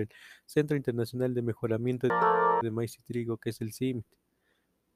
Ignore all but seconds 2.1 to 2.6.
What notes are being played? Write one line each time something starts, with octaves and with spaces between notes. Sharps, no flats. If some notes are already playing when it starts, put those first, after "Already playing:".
Already playing: F3 A#3 A#4 D5
A3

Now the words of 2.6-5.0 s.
de Maíz y Trigo, que es el CIMT.